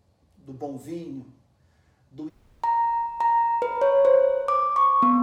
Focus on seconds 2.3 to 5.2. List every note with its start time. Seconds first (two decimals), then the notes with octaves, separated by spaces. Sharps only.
2.64 A#5
3.20 A#5
3.62 B4
3.81 C#5
4.05 C5
4.48 D6
4.76 C#6
5.02 B3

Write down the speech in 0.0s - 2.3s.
do bom vinho, do